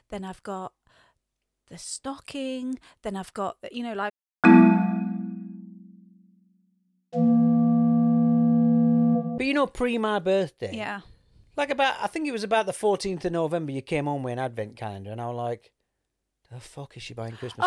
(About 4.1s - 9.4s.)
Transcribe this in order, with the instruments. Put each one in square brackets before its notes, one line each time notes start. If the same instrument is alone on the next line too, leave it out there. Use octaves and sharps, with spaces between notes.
[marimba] F#3 G#3 B3 E4
[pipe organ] E3 A#3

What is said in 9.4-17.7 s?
but you know, pre my birthday, yeah. like about, I think it was about the 14th of November, you came home with an advent calendar, and I was like, the fuck is she buying Christmas?